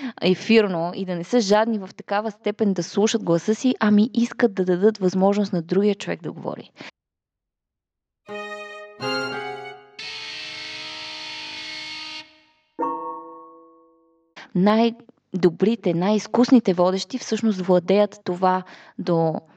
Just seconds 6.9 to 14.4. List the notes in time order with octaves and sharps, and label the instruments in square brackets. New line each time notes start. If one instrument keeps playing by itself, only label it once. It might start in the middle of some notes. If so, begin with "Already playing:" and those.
[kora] G#3 [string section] D#5
[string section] C3 C5 F6 [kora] F#4 G#4
[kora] G4 G#4 F5 [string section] F#5
[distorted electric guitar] D#4 A4
[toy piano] E4 B4 E5 A#5 C#6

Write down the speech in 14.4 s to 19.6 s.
Най- добрите, най-изкусните водещи всъщност владеят това до